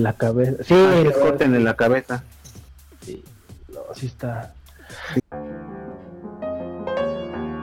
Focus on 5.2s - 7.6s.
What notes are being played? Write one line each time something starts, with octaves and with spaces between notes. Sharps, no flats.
D2
E3
G3
F#2
F3
G#3
F2 D#5
F3
G#3
C5
D#2 C#5
F3
D#2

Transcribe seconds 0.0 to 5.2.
la cabeza. Sí, Ah, que la- cabeza. no, sí está. Sí,